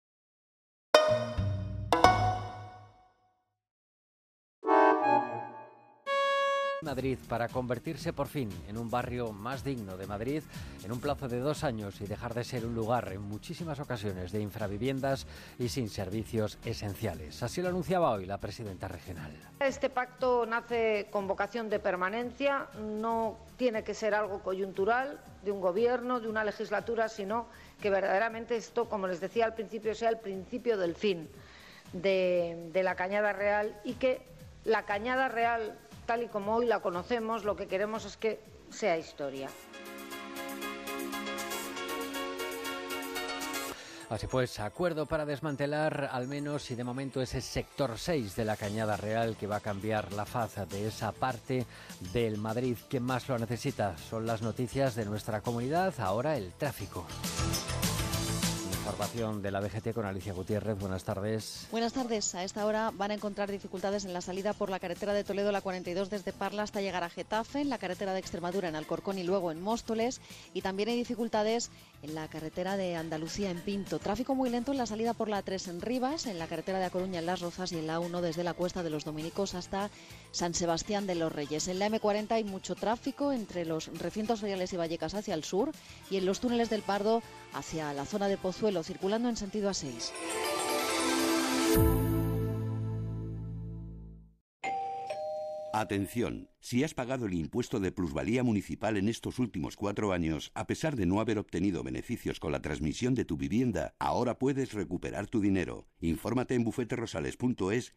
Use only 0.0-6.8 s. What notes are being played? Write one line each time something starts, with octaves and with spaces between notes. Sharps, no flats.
D#5
A#2
B1 G2
E3
G1 G#2 F#4
D#4 E4 F#4 G4 A4
B2 D4 G#5
A#2
C#5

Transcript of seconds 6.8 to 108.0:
Madrid para convertirse por fin en un barrio más digno de Madrid en un plazo de dos años y dejar de ser un lugar en muchísimas ocasiones de infraviviendas y sin servicios esenciales. Así lo anunciaba hoy la presidenta regional. Este pacto nace con vocación de permanencia, no tiene que ser algo coyuntural de un gobierno, de una legislatura, sino que verdaderamente esto, como les decía al principio, sea el principio del fin de, de la Cañada Real y que la Cañada Real, tal y como hoy la conocemos, lo que queremos es que sea historia. Así pues, acuerdo para desmantelar al menos y de momento ese sector 6 de la Cañada Real que va a cambiar la faz de esa parte del Madrid que más lo necesita. Son las noticias de nuestra comunidad, ahora el tráfico. Información de la DGT con Alicia Gutiérrez. Buenas tardes. Buenas tardes. A esta hora van a encontrar dificultades en la salida por la carretera de Toledo, la 42 desde Parla hasta llegar a Getafe, en la carretera de Extremadura en Alcorcón y luego en Móstoles. Y también hay dificultades en la carretera de Andalucía en Pinto. Tráfico muy lento en la salida por la 3 en Rivas, en la carretera de A Coruña en Las Rozas y en la 1 desde la Cuesta de los Dominicos hasta San Sebastián de los Reyes. En la M40 hay mucho tráfico entre los recintos feriales y Vallecas hacia el sur y en los túneles del Pardo hacia la zona de Pozuelo circulando en sentido A6. Atención, si has pagado el impuesto de plusvalía municipal en estos últimos cuatro años, a pesar de no haber obtenido beneficios con la transmisión de tu vivienda, ahora puedes recuperar tu dinero. Infórmate en bufeterosales.es